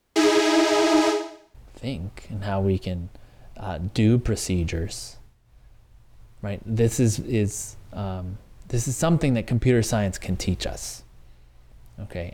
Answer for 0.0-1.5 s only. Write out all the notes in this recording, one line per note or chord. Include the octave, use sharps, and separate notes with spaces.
D#4 E4 G#4